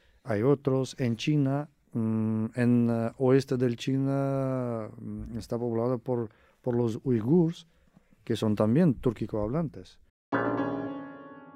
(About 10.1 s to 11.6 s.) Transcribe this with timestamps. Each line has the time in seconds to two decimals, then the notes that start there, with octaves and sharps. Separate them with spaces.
10.32 A#1 A#2 G3 B3 C#4
10.45 D4
10.57 C#4